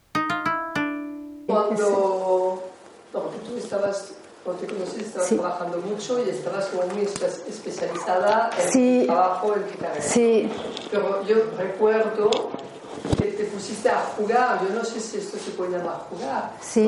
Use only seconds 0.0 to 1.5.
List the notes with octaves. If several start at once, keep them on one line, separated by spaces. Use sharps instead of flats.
D#4
F4
E4
D4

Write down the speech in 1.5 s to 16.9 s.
Cuando no, porque tú estabas, cuando te conocí, estabas Sí. trabajando mucho y estabas como muy espe- especializada en Sí. tu trabajo, en tu carrera. Sí, Pero yo recuerdo que te pusiste a jugar, yo no sé si esto se puede llamar jugar, Sí.